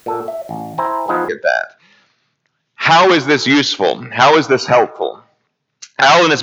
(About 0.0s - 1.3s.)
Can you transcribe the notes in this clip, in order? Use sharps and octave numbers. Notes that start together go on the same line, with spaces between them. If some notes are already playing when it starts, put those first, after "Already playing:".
A#2 A4
E5
A1
E4 C5 G5 G#5 A#5
F3 B3 D#4 F4 G#4 B4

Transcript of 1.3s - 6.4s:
at that. How is this useful? How is this helpful? Alan has